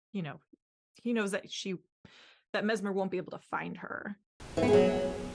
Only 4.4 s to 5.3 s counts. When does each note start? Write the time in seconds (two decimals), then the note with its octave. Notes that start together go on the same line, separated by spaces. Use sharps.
4.57 E3
4.62 B3
4.68 G#4
4.73 F#3